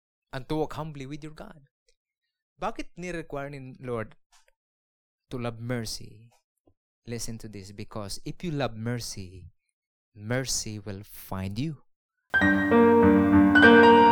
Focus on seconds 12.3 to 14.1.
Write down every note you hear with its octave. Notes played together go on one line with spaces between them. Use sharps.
G6
G2 A#6
A#3
G2
G2
F#6
A#3 G6
A#5